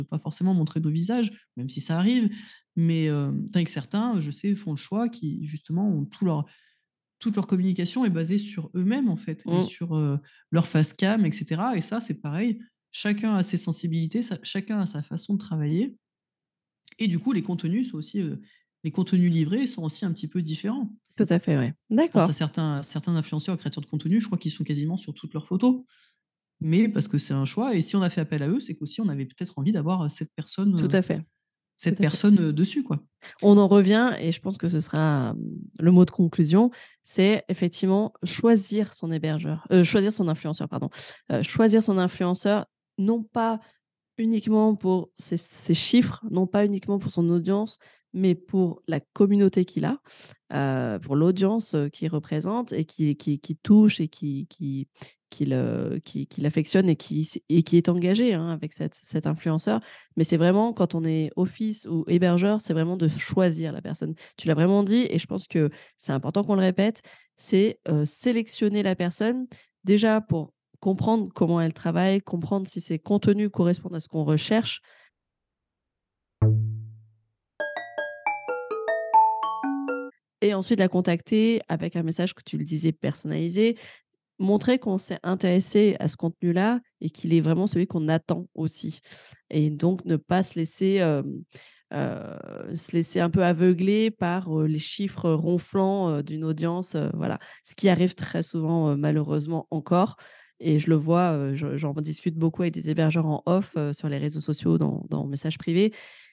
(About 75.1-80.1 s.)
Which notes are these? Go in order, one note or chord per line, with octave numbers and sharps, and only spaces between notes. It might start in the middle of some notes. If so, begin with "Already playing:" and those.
A2
D5
F5
D5
G#5
B4
A4
E5
A5
C#6
C#4
B4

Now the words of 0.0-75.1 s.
pas forcément montrer nos visages, même si ça arrive. Mais euh, tant que certains, je sais, font le choix qui justement ont tout leur toute leur communication est basée sur eux-mêmes, en fait, et mmh. sur leur face cam, etc. Et ça, c'est pareil. Chacun a ses sensibilités, chacun a sa façon de travailler. Et du coup, les contenus sont aussi. les contenus livrés sont aussi un petit peu différents. Tout à fait, oui. D'accord. à certains, certains influenceurs, créateurs de contenu, je crois qu'ils sont quasiment sur toutes leurs photos. Mais parce que c'est un choix. Et si on a fait appel à eux, c'est qu'aussi on avait peut-être envie d'avoir cette personne. Tout à fait cette personne dessus. quoi. On en revient, et je pense que ce sera le mot de conclusion, c'est effectivement choisir son hébergeur, euh, choisir son influenceur, pardon. Euh, choisir son influenceur, non pas uniquement pour ses, chiffres, non pas uniquement pour son audience, mais pour la communauté qu'il a, euh, pour l'audience qu'il représente et qui, qui, touche et qui, qui, qui, qui, l'affectionne et qui, et qui est engagé hein, avec cette, cet influenceur. Mais c'est vraiment, quand on est office ou hébergeur, c'est vraiment de choisir la personne. Tu l'as vraiment dit, et je pense que c'est important qu'on le répète, c'est euh, sélectionner la personne déjà pour comprendre comment elle travaille, comprendre si ses contenus correspondent à ce qu'on recherche,